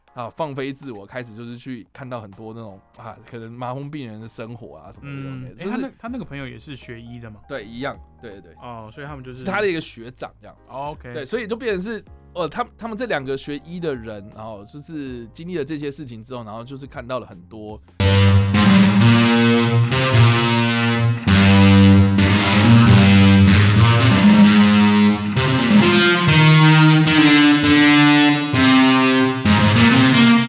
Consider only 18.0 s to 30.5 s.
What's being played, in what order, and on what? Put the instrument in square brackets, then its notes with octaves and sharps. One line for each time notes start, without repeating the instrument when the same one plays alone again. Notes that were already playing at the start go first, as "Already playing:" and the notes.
Already playing: [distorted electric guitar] G2
G#2
G2
G#2
A#2
C3
A#2
G2
G2
G#2
G2
G#2
A#2
G2
G2
G#2
A#2
C3
G2
G#2
G#2
C3
C3
A#2
G#2
F3
D#3
D#3
D3
D3
C3
G#2
G#2
A#2
C3
A#3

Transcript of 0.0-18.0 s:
啊，放飞自我，开始就是去看到很多那种啊，可能麻风病人的生活啊什么的哎，他就是那他那个朋友也是学医的嘛，对一样，对对。对，哦，所以他们就是是他的一个学长这样，哦 OK，对，所以就变成是 呃，他他们这两个学医的人，然后就是经历了这些事情之后，然后就是看到了很多